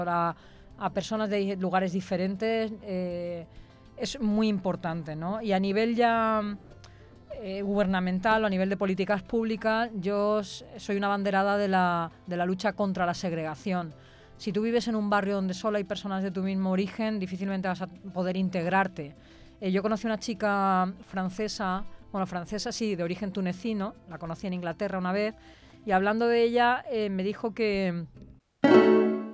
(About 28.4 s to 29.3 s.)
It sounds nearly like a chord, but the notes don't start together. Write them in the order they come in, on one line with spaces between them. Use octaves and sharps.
C#4 D#4 F#4 A3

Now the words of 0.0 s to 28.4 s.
a, personas de lugares diferentes, es muy importante. ¿no? Y a nivel ya eh, gubernamental o a nivel de políticas públicas, yo soy una banderada de la, de la lucha contra la segregación. Si tú vives en un barrio donde solo hay personas de tu mismo origen, difícilmente vas a poder integrarte. Eh, yo conocí una chica francesa, bueno, francesa sí, de origen tunecino, la conocí en Inglaterra una vez, y hablando de ella eh, me dijo que,